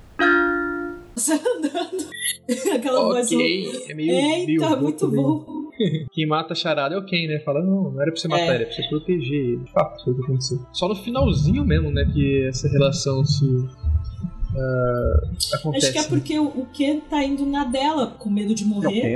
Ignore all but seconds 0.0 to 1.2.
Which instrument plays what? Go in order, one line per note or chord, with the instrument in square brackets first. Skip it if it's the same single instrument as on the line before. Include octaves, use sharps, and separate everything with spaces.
[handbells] D4 F4 F5 F6 A6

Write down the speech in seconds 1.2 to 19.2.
sai andando. aquela voz. Ok, é meio. É, meio então, é muito bom. Quem mata a charada é o Ken, né? Fala, não, não era pra você matar É. ele, é pra você proteger ele. De fato, foi o que aconteceu. Só no finalzinho mesmo, né, que essa relação se. Ah, acontece. Acho que é porque o, o Ken tá indo na dela, com medo de Não, morrer. quem